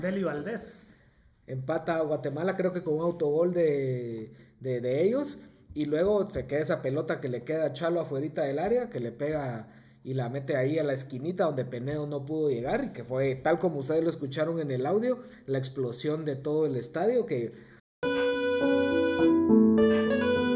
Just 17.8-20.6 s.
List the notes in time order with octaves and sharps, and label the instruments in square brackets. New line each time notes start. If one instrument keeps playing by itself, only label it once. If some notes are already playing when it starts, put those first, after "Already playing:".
[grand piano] C#4 [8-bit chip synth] B4
[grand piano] C#4
C#4
E4
E4
A3
[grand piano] A4 [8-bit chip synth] D5
[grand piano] B3 [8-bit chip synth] C#5
[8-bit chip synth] B4
[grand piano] B3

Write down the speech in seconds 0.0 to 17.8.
Deli Valdés. Empata Guatemala, creo que con un autogol de, de, ellos. Y luego se queda esa pelota que le queda a Chalo afuera del área, que le pega y la mete ahí a la esquinita donde Peneo no pudo llegar y que fue tal como ustedes lo escucharon en el audio, la explosión de todo el estadio que